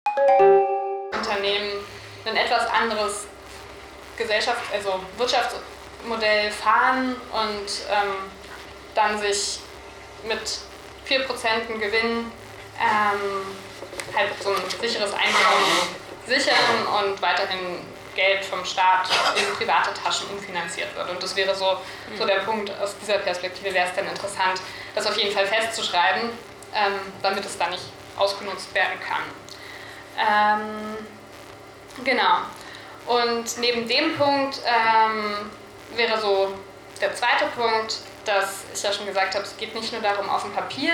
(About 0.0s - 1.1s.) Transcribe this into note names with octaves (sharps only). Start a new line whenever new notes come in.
G#5
C#5
G5
G4